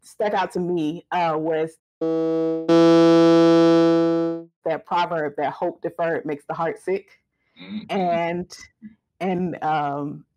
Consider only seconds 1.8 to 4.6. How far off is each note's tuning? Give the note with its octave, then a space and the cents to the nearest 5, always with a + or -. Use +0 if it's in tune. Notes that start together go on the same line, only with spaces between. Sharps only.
E3 -30
E3 +15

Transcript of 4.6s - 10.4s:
that proverb that hope deferred makes the heart sick, mm-hmm. and and um,